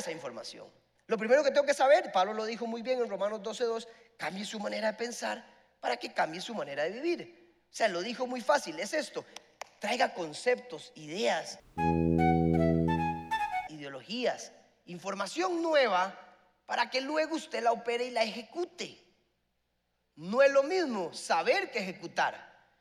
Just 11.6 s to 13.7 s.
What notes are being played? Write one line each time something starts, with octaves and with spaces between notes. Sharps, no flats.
E2 G#5
F#5
F#5
E5
A5
G#5
A5
G#5
F#5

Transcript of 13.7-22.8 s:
ideologías, información nueva para que luego usted la opere y la ejecute. No es lo mismo saber que ejecutar,